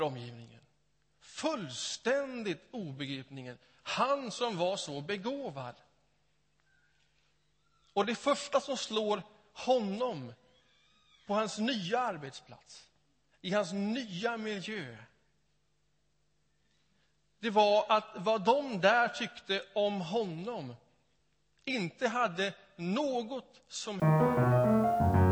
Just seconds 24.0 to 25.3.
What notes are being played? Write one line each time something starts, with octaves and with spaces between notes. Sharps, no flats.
D#3
B3
B2
D#5
A3
F5
F#2
F#2